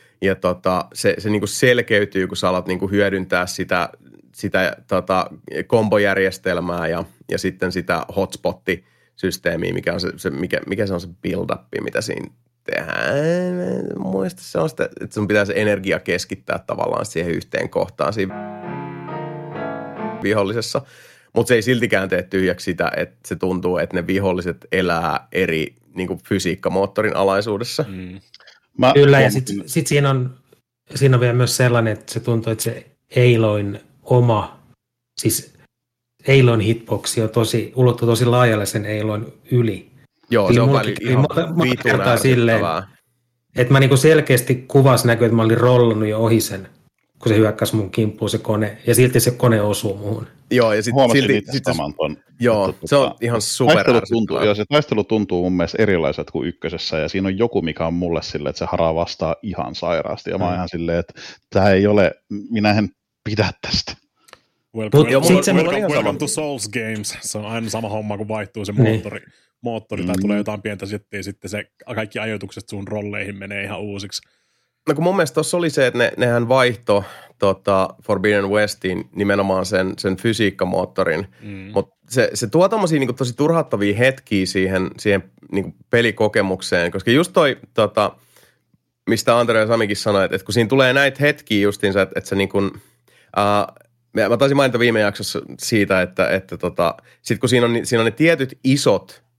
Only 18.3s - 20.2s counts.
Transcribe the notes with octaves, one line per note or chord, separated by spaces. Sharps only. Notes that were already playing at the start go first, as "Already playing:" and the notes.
Already playing: G#2 F3 G#3
F2 C#3 F3
D3 F3 A#3 D#4
G#2 E3 A3 C#4 E4
A#2 F3 A3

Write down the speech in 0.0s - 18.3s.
Ja tota, se, se niin selkeytyy, kun sä alat niin hyödyntää sitä, sitä tota, kombojärjestelmää ja, ja sitten sitä hotspotti-systeemiä, mikä, on se, se, mikä, mikä se on se build-up, mitä siinä tehdään. Muista se on sitä, että sun pitää se energia keskittää tavallaan siihen yhteen kohtaan siinä